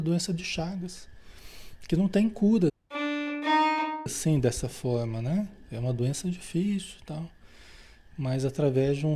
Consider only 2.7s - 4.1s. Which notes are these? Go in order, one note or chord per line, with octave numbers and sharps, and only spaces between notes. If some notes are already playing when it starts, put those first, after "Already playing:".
D4
D#4